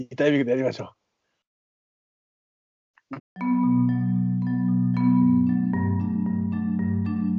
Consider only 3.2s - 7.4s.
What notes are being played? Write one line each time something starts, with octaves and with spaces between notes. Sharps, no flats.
F#3 B3
B2
F#3 B3
B2
F#3 B3
B2
F#3 B3
G2
F#3 A3 D4
G2
F#3 A3 D4
G2
F#3 A3 D4
G2
F#3 A3 D4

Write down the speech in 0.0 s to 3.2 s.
いいタイミングでやりましょう。